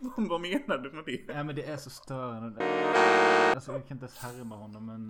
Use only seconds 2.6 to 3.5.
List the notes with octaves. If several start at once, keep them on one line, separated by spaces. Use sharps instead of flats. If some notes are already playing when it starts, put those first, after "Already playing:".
Already playing: D3 F#3 A#3 D#4
A2 F#3 A#3 D#4 F#4